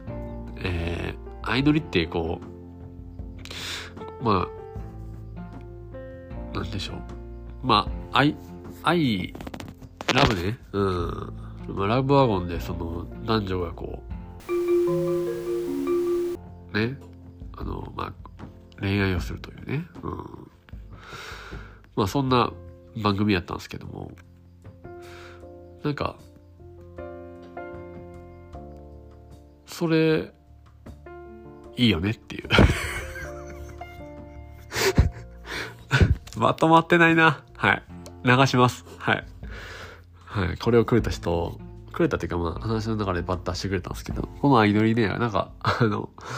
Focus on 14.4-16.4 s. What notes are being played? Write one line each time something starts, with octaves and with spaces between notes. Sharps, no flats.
F4
F4
E3
F4
A#4
F4
C#4
F4
F4